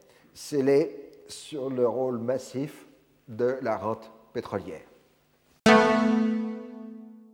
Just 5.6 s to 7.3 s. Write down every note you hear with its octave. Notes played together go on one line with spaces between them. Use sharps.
A3 B3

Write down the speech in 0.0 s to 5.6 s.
scellée sur le rôle massif de la rente pétrolière.